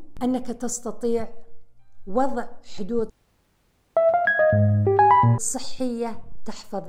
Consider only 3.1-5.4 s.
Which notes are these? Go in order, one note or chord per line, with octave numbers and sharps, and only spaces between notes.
E5
F5
G#6
D#5
G#2
G4
G#5
B5
A#2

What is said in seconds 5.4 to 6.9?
صحية تحفظ